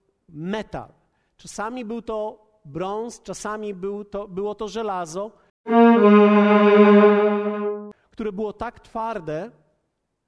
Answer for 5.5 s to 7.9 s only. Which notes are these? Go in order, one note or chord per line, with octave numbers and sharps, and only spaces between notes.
A#3
G#3